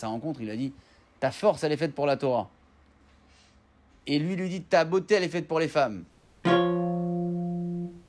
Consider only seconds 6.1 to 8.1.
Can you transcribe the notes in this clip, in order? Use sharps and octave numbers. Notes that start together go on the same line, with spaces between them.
F3 F4 C#5